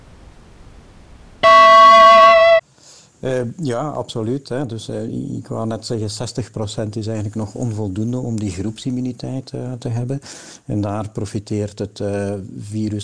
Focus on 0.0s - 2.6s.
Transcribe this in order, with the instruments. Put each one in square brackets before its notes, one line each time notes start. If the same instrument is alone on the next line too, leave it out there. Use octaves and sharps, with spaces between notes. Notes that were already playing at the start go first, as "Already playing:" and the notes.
[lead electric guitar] E5 [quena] C#6